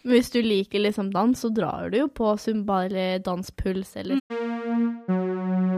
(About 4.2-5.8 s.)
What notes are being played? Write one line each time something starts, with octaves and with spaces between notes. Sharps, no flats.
A#3
F#3